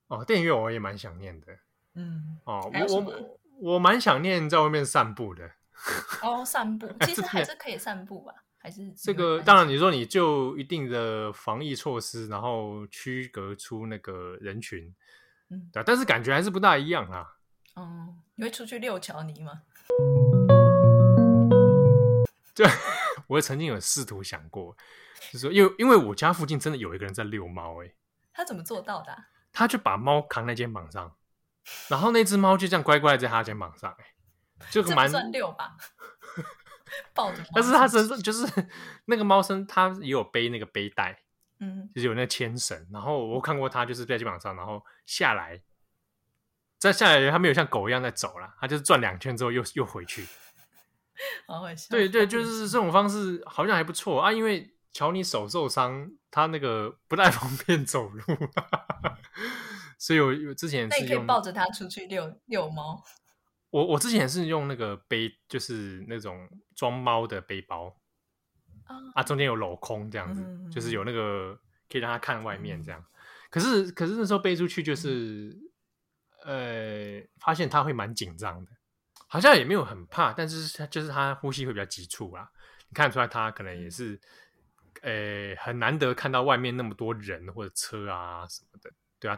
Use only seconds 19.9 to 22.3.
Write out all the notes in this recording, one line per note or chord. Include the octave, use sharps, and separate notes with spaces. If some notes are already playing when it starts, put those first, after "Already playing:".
Already playing: B4
C#3
B2
F#3
A#2 C#5
F3
A#2
F#3
A#3
A#2
F#3 B4
C#3
A#2
A#2